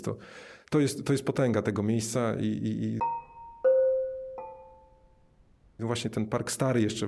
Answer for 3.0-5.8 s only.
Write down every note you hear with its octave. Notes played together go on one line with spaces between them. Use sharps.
A#5
C5
A5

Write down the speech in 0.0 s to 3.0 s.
to to jest, to jest potęga tego miejsca i, i, i